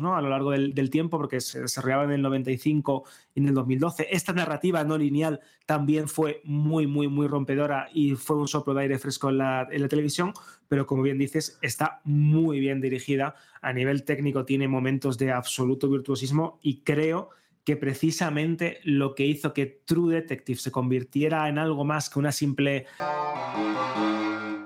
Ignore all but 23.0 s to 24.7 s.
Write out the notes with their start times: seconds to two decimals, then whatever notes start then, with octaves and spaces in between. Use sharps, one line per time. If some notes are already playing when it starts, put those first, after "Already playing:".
Already playing: D3 F3
23.35 B2
23.54 G#2
23.75 B2
23.95 G#2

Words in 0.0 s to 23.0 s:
¿no? A lo largo del, del, tiempo, porque se desarrollaba en el 95 y en el 2012. Esta narrativa no lineal también fue muy, muy, muy rompedora y fue un soplo de aire fresco en la, en la televisión, pero como bien dices, está muy bien dirigida. A nivel técnico tiene momentos de absoluto virtuosismo y creo precisamente lo que hizo que True Detective se convirtiera en algo más que una simple